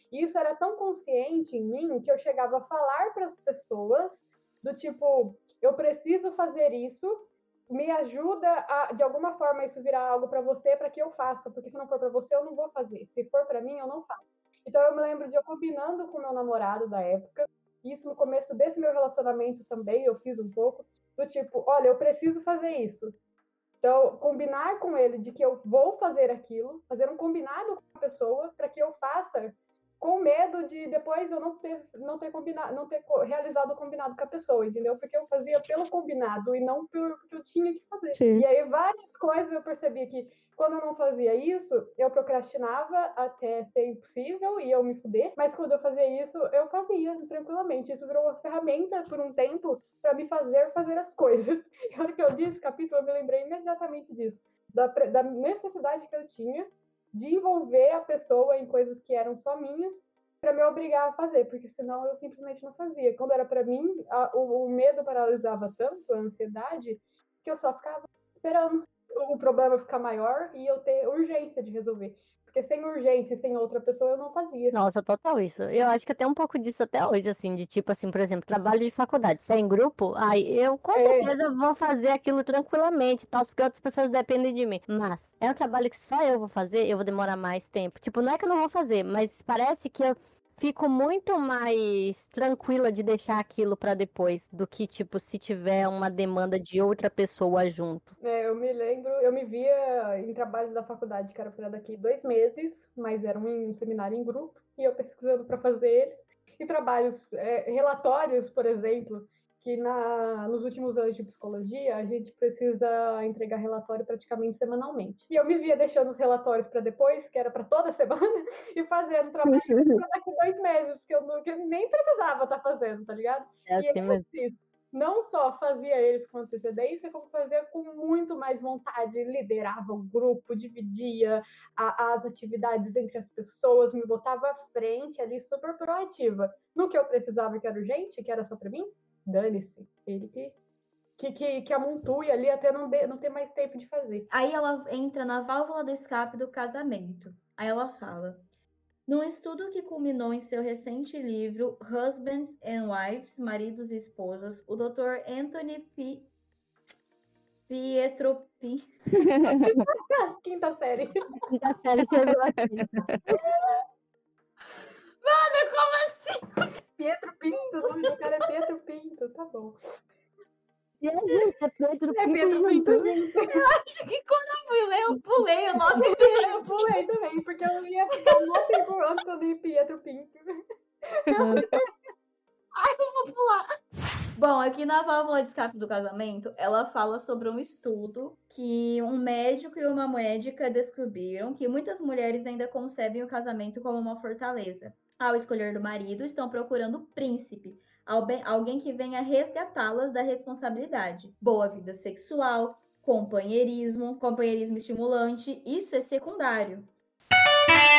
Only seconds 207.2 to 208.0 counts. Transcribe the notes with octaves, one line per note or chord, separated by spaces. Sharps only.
F#5
D5
E4
D4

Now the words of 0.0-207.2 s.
E isso era tão consciente em mim que eu chegava a falar para as pessoas do tipo, eu preciso fazer isso, me ajuda a, de alguma forma isso virar algo para você, para que eu faça, porque se não for para você, eu não vou fazer. Se for para mim, eu não faço. Então eu me lembro de eu combinando com meu namorado da época, isso no começo desse meu relacionamento também, eu fiz um pouco, do tipo, olha, eu preciso fazer isso. Então, combinar com ele de que eu vou fazer aquilo, fazer um combinado com a pessoa para que eu faça com medo de depois eu não ter, não ter combinado, não ter realizado o combinado com a pessoa, entendeu? Porque eu fazia pelo combinado e não pelo que eu tinha que fazer. Sim. E aí várias coisas eu percebi que quando eu não fazia isso, eu procrastinava até ser impossível e eu me fuder, mas quando eu fazia isso, eu fazia tranquilamente. Isso virou uma ferramenta por um tempo para me fazer fazer as coisas. E a hora que eu li esse capítulo, eu me lembrei imediatamente disso, da, da necessidade que eu tinha de envolver a pessoa em coisas que eram só minhas para me obrigar a fazer, porque senão eu simplesmente não fazia. Quando era para mim, a, o, o, medo paralisava tanto, a ansiedade, que eu só ficava esperando o problema ficar maior e eu ter urgência de resolver. Porque sem urgência e sem outra pessoa eu não fazia. Nossa, total isso. Eu acho que até um pouco disso até hoje, assim, de tipo assim, por exemplo, trabalho de faculdade, se é em grupo, aí eu com é. certeza vou fazer aquilo tranquilamente, tal, porque outras pessoas dependem de mim. Mas é um trabalho que só eu vou fazer, eu vou demorar mais tempo. Tipo, não é que eu não vou fazer, mas parece que eu fico muito mais tranquila de deixar aquilo para depois do que, tipo, se tiver uma demanda de outra pessoa junto. É, eu me lembro, eu me via em trabalhos da faculdade que era para daqui dois meses, mas era um seminário em grupo, e eu pesquisando para fazer eles. E trabalhos, é, relatórios, por exemplo, que na, nos últimos anos de psicologia a gente precisa entregar relatório praticamente semanalmente. E eu me via deixando os relatórios para depois, que era para toda semana, e fazendo trabalho para daqui dois meses, que eu, não, que eu nem precisava estar tá fazendo, tá ligado? É assim e mesmo. Não só fazia eles com antecedência, como fazia com muito mais vontade, liderava o grupo, dividia a, as atividades entre as pessoas, me botava à frente ali, super proativa. No que eu precisava, que era urgente, que era só para mim, dane-se. Ele que, que, que, que amontue ali até não, de, não ter mais tempo de fazer. Aí ela entra na válvula do escape do casamento. Aí ela fala. Num estudo que culminou em seu recente livro Husbands and Wives, Maridos e Esposas, o Dr. Anthony P. Pietro P. Quinta série. Quinta série chegou aqui. Mano, como assim? Pietro Pinto, o nome do cara é Pietro Pinto, tá bom. E a gente, é Pedro é Pedro Pinto. Eu acho que quando eu fui ler, eu pulei o nome dele. Eu pulei também, porque eu ia ficar um tempo antes quando eu Pietro Pinto. Ai, eu vou pular. Bom, aqui na válvula de escape do casamento, ela fala sobre um estudo que um médico e uma médica descobriram que muitas mulheres ainda concebem o casamento como uma fortaleza. Ao escolher do marido, estão procurando príncipe, alguém que venha resgatá-las da responsabilidade. Boa vida sexual, companheirismo, companheirismo estimulante, isso é secundário.